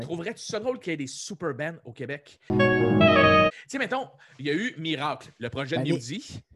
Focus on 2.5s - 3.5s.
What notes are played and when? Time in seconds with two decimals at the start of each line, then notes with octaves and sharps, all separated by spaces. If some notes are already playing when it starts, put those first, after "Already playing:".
Already playing: G#2 B2
2.60 C#5
2.80 A#2
2.90 G#2
2.99 F#2 A#2 E5
3.08 D#5
3.16 C#5
3.22 F#2 D#5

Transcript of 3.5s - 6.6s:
Tu sais, mettons, il y a eu Miracle, le projet Ben, de les- Newsy.